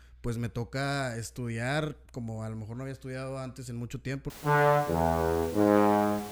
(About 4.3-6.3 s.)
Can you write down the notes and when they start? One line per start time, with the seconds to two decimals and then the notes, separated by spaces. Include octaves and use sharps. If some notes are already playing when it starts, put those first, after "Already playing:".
4.45 D3
4.88 E2
5.54 G#2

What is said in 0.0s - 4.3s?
pues me toca estudiar, como a lo mejor no había estudiado antes en mucho tiempo,